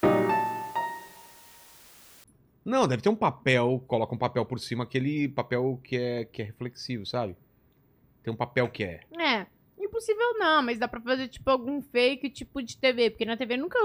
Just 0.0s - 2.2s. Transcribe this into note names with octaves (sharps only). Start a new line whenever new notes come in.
A#2 F#3 G3 D#4 G4
A5
A#5